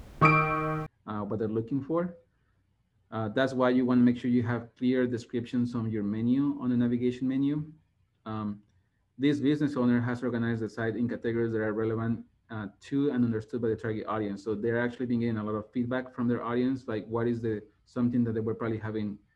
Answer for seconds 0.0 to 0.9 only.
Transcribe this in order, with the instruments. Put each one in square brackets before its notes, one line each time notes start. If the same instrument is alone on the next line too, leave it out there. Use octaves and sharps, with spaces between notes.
[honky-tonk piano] D#3 C#6 D#6 E6 D7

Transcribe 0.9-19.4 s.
uh, what they're looking for. Uh, that's why you want to make sure you have clear descriptions on your menu, on the navigation menu. Um, this business owner has organized the site in categories that are relevant uh, to and understood by the target audience. So they're actually been getting a lot of feedback from their audience, like what is the something that they were probably having